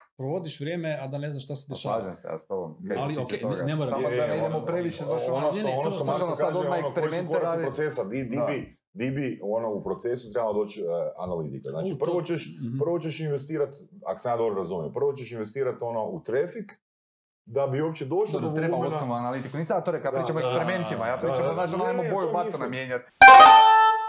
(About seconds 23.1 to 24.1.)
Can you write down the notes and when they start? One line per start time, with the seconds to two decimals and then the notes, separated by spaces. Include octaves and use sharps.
23.22 G5
23.28 C5
23.34 F#4
23.40 D#5
23.46 A4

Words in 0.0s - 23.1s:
provodiš vrijeme, a da ne znaš šta se dešava. Slažem se ja s tobom. Ne, ali okej, ne- toga. ne mora Samo da ne idemo ono- previše, znaš ono, ono, Ne, što, ne, ono što samo Marko sad kaže, odmah ono, koji su eksperimente koraci procesa, di, di bi, di bi ono, u procesu trebala doći e, analitika. Znači, prvo ćeš, Mhm. prvo ćeš investirati, ako sam ja dobro razumijem, prvo ćeš investirati ono u trafik, da bi uopće došlo do Dobro, treba volumena. osnovnu analitiku. Nisam ja to rekao, ja Da, pričam o da, eksperimentima, ja da, pričam da, o znači, ono, ajmo boju to batona mijenjati.